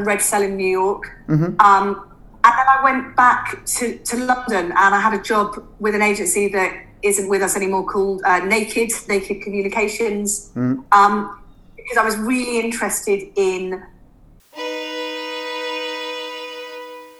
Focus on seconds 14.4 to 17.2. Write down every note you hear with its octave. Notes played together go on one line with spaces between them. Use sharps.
D#4 B4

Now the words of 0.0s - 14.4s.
Red Cell in New York. Um, and then I went back to, to London and I had a job with an agency that isn't with us anymore called uh, Naked, Naked Communications. Um, because I was really interested in,